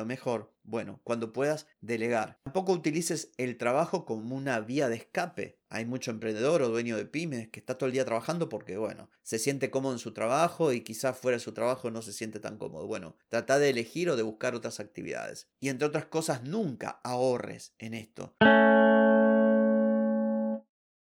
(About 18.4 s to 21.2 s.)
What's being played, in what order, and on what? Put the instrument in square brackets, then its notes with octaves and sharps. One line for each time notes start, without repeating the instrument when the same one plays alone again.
[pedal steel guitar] A3 C#4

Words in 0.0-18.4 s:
o mejor. Bueno, cuando puedas delegar. Tampoco utilices el trabajo como una vía de escape. Hay mucho emprendedor o dueño de pymes que está todo el día trabajando porque, bueno, se siente cómodo en su trabajo y quizás fuera de su trabajo no se siente tan cómodo. Bueno, trata de elegir o de buscar otras actividades. Y entre otras cosas, nunca ahorres en esto.